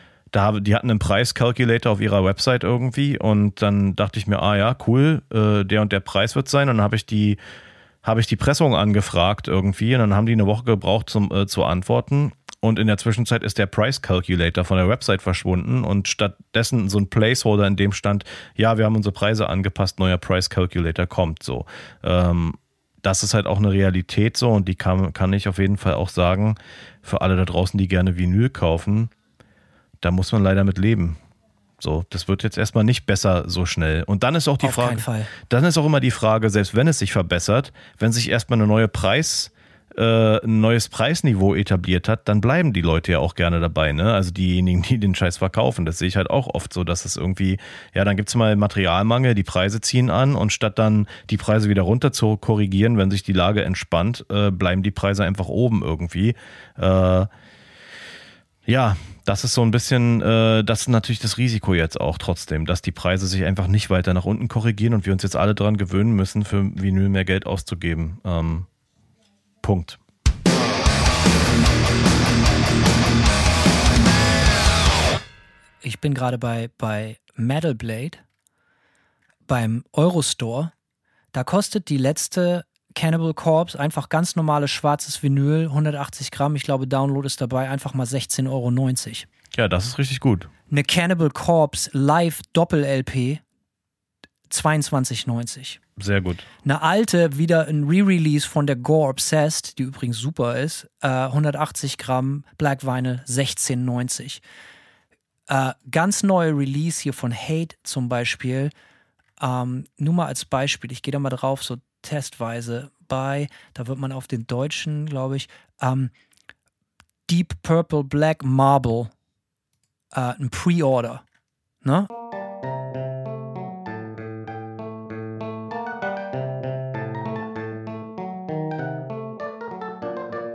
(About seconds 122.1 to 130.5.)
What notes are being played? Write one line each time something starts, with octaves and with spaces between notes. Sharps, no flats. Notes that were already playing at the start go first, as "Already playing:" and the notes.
Already playing: A#3
G3 A5
C3 A#5
C3
A3
F#3
A2 A5
A2
A2 G5
A3
A2
A3
A#3 A5
F#5
G3 F#5
G5
C3
C3
A2 A5
A#5
A3
A5
A2 A5
A3
F#3
D#3
G5
C3 F#5
A3
A3 D5
A#4
F#3
A4
A#2 D4
C5
A#2 D5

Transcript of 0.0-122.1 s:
da die hatten einen Preiscalculator auf ihrer Website irgendwie und dann dachte ich mir, ah ja, cool, äh, der und der Preis wird sein. Und dann habe ich die, habe ich die Pressung angefragt irgendwie und dann haben die eine Woche gebraucht zum äh, zu antworten. Und in der Zwischenzeit ist der Price Calculator von der Website verschwunden und stattdessen so ein Placeholder, in dem stand, ja, wir haben unsere Preise angepasst, neuer Price Calculator kommt so. Ähm, das ist halt auch eine Realität so und die kann, kann ich auf jeden Fall auch sagen, für alle da draußen, die gerne Vinyl kaufen, da muss man leider mit leben. So, das wird jetzt erstmal nicht besser so schnell. Und dann ist auch die Auf Frage, dann ist auch immer die Frage, selbst wenn es sich verbessert, wenn sich erstmal eine neue Preis äh, ein neues Preisniveau etabliert hat, dann bleiben die Leute ja auch gerne dabei, ne? Also diejenigen, die den Scheiß verkaufen. Das sehe ich halt auch oft so, dass es irgendwie, ja, dann gibt's mal Materialmangel, die Preise ziehen an und statt dann die Preise wieder runter zu korrigieren, wenn sich die Lage entspannt, äh, bleiben die Preise einfach oben irgendwie. Äh, ja, das ist so ein bisschen, äh, das ist natürlich das Risiko jetzt auch trotzdem, dass die Preise sich einfach nicht weiter nach unten korrigieren und wir uns jetzt alle daran gewöhnen müssen, für Vinyl mehr Geld auszugeben. Ähm, Punkt. Ich bin gerade bei, bei Metal Blade beim Eurostore. Da kostet die letzte Cannibal Corpse einfach ganz normales schwarzes Vinyl, 180 Gramm. Ich glaube, Download ist dabei einfach mal 16,90 Euro. Ja, das ist richtig gut. Eine Cannibal Corpse Live Doppel-LP, 22,90. Sehr gut. Eine alte, wieder ein Re-Release von der Gore Obsessed, die übrigens super ist. Äh, 180 Gramm Black Vinyl, 16,90. Äh, ganz neue Release hier von Hate zum Beispiel. Ähm, nur mal als Beispiel, ich gehe da mal drauf, so testweise bei, da wird man auf den deutschen, glaube ich, ähm, Deep Purple Black Marble, äh, ein Pre-Order. Ne?